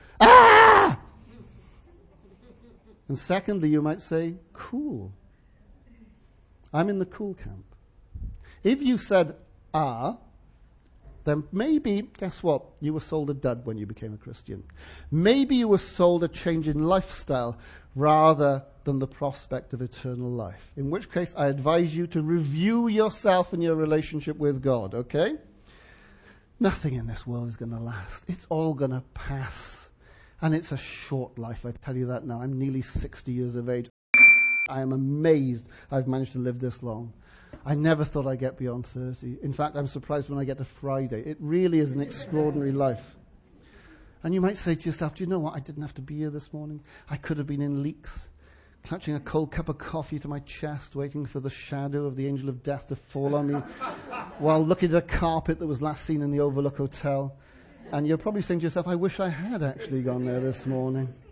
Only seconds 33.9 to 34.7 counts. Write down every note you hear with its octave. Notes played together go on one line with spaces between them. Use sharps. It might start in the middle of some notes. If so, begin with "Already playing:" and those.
D7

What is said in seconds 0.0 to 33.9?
Ah! And secondly, you might say, Cool. I'm in the cool camp. If you said, Ah, then maybe, guess what? You were sold a dud when you became a Christian. Maybe you were sold a change in lifestyle rather than the prospect of eternal life. In which case, I advise you to review yourself and your relationship with God, okay? Nothing in this world is going to last. It's all going to pass. And it's a short life, I tell you that now. I'm nearly 60 years of age.